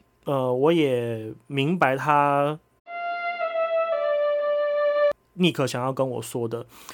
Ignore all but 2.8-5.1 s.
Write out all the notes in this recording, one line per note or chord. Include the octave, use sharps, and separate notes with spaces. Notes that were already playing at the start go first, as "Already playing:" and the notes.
F5
E5
D5
D5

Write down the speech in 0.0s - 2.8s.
呃，我也明白他